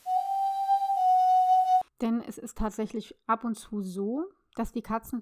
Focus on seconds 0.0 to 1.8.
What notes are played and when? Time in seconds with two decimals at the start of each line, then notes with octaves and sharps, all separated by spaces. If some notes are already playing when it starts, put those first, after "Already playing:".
0.06 F#5
0.16 G5
0.96 F#5
1.64 F#5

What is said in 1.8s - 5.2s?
denn es ist tatsächlich ab und zu so, dass die Katzen